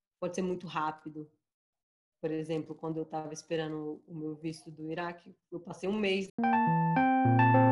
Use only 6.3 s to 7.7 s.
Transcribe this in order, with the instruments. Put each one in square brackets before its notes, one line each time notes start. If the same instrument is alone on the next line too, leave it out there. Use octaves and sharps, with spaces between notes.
[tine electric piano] A#3
G5
A5
E3
C4 G5
A#2
A5
C4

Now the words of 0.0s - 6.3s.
pode ser muito rápido. Por exemplo, quando eu estava esperando o meu visto do Iraque, eu passei um mês